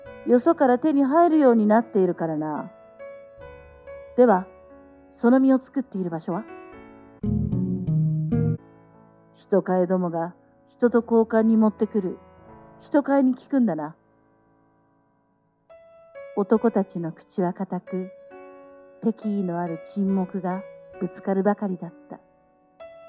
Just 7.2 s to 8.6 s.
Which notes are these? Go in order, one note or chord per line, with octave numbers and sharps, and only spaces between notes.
D#2 A#2 G#3
B2 F3 F#3 C#4
D#3
D2 A2 D#3 A#3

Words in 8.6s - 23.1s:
人飼いどもが人と交換に持ってくる。人飼いに聞くんだな。男たちの口は固く、敵意のある沈黙がぶつかるばかりだった。